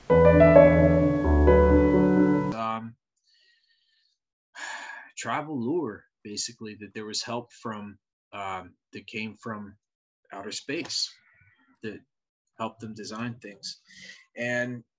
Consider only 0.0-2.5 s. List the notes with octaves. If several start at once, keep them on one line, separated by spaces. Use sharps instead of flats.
E2 B4
D5
D3
E5
E2 C#5
D3
D3
D2
F#3 B4
D3
F#3
D3